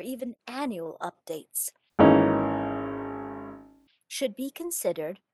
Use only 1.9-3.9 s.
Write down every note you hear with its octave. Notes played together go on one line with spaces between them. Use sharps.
G#1 E3 A#3 C#4 D#4